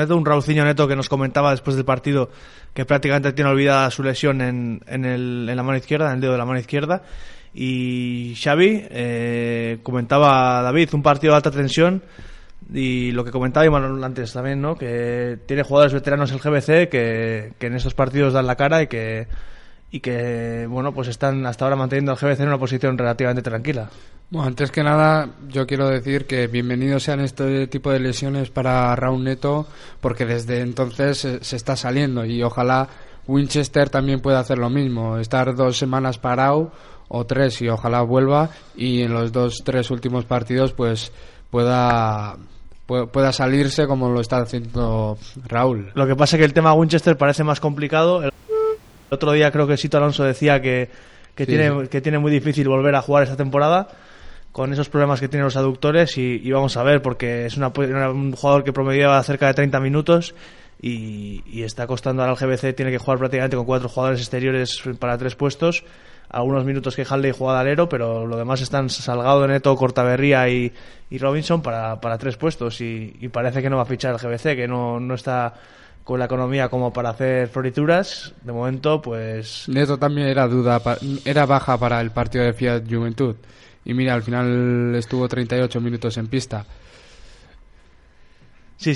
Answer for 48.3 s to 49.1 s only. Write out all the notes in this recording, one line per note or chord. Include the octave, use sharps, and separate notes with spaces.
A4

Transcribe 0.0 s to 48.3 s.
Neto, un Raulciño Neto que nos comentaba después del partido que prácticamente tiene olvidada su lesión en, en, el, en la mano izquierda, en el dedo de la mano izquierda y Xavi, eh, comentaba David, un partido de alta tensión y lo que comentaba Imanol antes también, ¿no? Que tiene jugadores veteranos el GBC que, que en estos partidos dan la cara y que y que bueno pues están hasta ahora manteniendo al GBC en una posición relativamente tranquila. Bueno, antes que nada yo quiero decir que bienvenidos sean este tipo de lesiones para Raúl Neto porque desde entonces se, se está saliendo y ojalá Winchester también pueda hacer lo mismo, estar dos semanas parado o tres y ojalá vuelva y en los dos tres últimos partidos pues pueda pueda salirse como lo está haciendo Raúl. Lo que pasa es que el tema Winchester parece más complicado. El